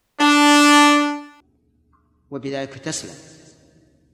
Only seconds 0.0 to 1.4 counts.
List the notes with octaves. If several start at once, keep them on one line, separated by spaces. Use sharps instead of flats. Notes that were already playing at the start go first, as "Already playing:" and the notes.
D4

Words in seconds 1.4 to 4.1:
وبذلك تسلم.